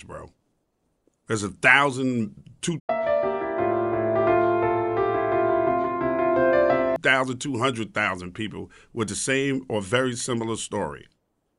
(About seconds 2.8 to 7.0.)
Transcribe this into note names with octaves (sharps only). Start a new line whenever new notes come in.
A#3 E5
D5
A#3 G4
E4
A2 F4
A2 E4
G4
A3 F4
A#2 A4
A#2 G4
E4
A#2 F4
E4
C3 F4
F4
C3 E4
F4
C3 C5
D5
C3 E5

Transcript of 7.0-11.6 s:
thousand, two hundred thousand people with the same or very similar story.